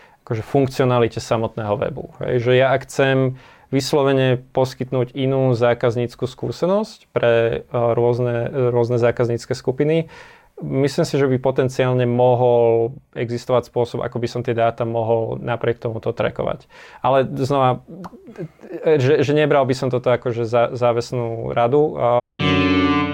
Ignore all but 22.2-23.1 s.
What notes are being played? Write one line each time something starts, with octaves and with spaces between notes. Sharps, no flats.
F#2 D3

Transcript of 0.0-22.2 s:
akože funkcionalite samotného webu. Hej, že ja ak chcem vyslovene poskytnúť inú zákazníckú skúsenosť pre eh, rôzne, rôzne zákaznícke skupiny. Myslím si, že by potenciálne mohol existovať spôsob, ako by som tie dáta mohol napriek tomuto trackovať. Ale znova, že, že nebral by som toto ako že za, závesnú radu.